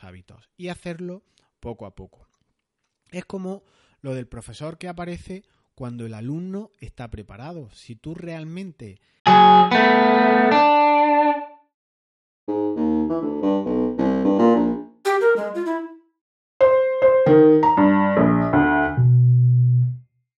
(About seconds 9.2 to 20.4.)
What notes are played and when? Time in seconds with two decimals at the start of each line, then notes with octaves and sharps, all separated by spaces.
9.27 F#3 G#4
9.71 A3 B3
10.52 D4
12.48 G#2
12.76 D#2
13.09 E3
13.22 D2
13.42 G2
13.65 B1
13.98 C2
14.25 G2
14.39 A#2
14.55 A#1
15.05 G4
15.21 A#4
15.36 G#3
15.55 F4
15.66 E4
16.61 C5
17.02 C5
17.26 D#3
17.63 A#5
17.77 G2
18.17 A#1
18.53 D2
18.97 B2